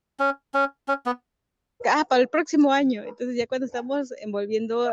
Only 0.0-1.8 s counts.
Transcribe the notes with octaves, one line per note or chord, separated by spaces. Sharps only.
C#4
C#4
C#4
B3